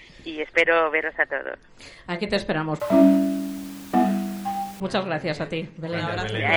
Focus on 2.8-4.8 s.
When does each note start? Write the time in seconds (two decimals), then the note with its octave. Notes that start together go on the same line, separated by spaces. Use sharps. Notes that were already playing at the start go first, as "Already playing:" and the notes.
2.81 D5
2.90 G3 C#4 E4 E5
3.93 G3 B3 E4 F#5
4.45 G5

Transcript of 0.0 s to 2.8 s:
y espero veros a todos. Aquí te esperamos.